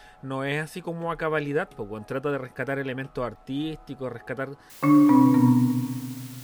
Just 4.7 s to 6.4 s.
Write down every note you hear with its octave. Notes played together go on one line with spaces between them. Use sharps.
D3 D4
C3 C4
B2 B3